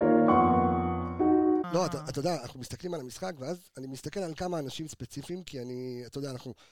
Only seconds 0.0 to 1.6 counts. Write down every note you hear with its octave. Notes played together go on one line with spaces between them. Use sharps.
D#3 A#3 F4 A#4 C#5 D5
F2 B3 F#5 C6 C#6
D#4 F#4